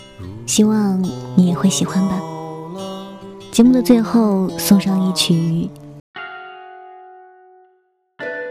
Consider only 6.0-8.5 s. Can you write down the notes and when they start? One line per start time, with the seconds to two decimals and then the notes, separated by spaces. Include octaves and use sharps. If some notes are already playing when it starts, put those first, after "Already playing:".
6.16 F#4 G#4 F5
8.20 D4 B4 D5 E5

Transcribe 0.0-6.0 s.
希望你也会喜欢吧。节目的最后送上一曲